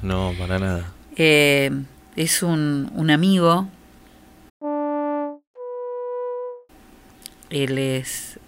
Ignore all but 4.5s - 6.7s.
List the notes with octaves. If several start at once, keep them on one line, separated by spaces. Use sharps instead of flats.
D4
B4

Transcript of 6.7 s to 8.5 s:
él es,